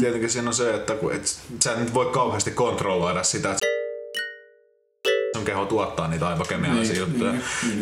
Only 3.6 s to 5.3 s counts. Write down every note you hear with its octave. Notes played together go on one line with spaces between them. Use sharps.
G#4 A#4 D5 B6
F#6 A#6 F#7
G4 A4 B4 C#5 A6 B6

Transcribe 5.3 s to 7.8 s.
sun keho tuottaa niitä aivokemiallisia Niin, juttuja. niin, niin.